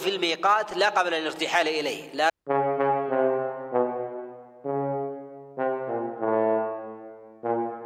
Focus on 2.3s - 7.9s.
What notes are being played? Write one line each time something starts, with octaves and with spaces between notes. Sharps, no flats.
C#3
C#3
C3
B2
C#3
C3
A#2
A2
A#2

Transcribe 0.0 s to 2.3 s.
في الميقات لا قبل الارتحال إليه لا